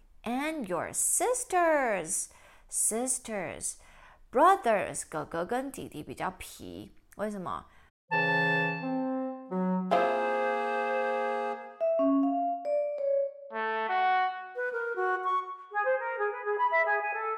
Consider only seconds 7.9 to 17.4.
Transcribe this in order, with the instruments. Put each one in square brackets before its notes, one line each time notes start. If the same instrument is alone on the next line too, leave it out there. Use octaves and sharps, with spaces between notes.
[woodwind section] C#3 E3 C5 A5
C4
F#3
[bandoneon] A#3 G#4 [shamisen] C4 E4 F4 [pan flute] C5
[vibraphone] E5
C#4
F5
D5
C#5
[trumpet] A3
F#4
[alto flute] B4
A#4
F#4
C#6
[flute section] G#4
C5
A#4
G#4
B4
G#4
B5
E5
G#4
G#5
A4